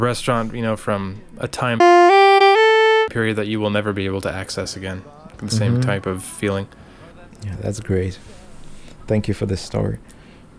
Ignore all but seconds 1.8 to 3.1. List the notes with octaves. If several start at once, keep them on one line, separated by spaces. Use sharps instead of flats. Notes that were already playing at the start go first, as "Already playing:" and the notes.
Already playing: F4
G4
G4
A4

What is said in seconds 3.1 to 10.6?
period that you will never be able to access again. The same Mhm. type of feeling. Yeah, that's great. Thank you for this story.